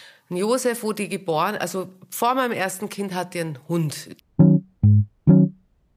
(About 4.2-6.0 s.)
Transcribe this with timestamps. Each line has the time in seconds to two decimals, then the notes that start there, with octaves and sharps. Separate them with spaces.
4.39 D#3 F#3 C#4
4.83 G#2
5.27 D#3 F#3 C#4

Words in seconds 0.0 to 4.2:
Einen Josef, die geboren, also vor meinem ersten Kind hatte ich einen Hund.